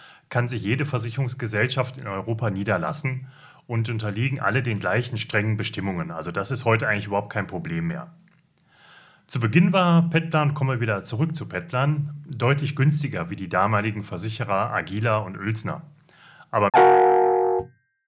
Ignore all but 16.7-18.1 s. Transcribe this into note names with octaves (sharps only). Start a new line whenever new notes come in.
F#4 A#4 F5 F#5 G#5 A5